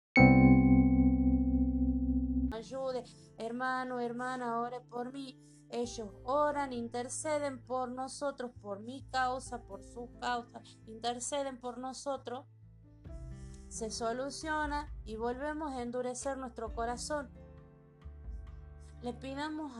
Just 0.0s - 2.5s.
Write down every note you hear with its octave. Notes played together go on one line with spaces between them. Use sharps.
C2 B3 C4 C#7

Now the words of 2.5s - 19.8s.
ayude, hermano, hermana, ore por mí. Ellos oran, interceden por nosotros, por mi causa, por su causa, interceden por nosotros se soluciona y volvemos a endurecer nuestro corazón. Le pidamos